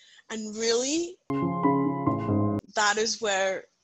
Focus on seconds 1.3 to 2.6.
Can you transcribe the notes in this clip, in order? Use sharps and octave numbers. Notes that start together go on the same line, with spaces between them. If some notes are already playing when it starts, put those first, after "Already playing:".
Already playing: C#3 C6
F3
C#3 B5
C#3
A1 C6
G#2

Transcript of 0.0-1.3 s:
And really,